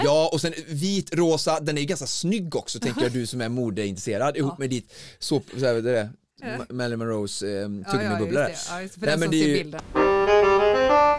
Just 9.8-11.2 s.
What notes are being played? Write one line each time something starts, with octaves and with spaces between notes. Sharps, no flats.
C3 D#3 G3
G#3
G3
G#3
C4
D4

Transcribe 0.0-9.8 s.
Ja och sen vit, rosa, den är ju ganska snygg också tänker jag du som är modeintresserad ihop med ditt så, så här, det är det, Marilyn Monroes eh, det. Ja, för den som det är ju- bilden.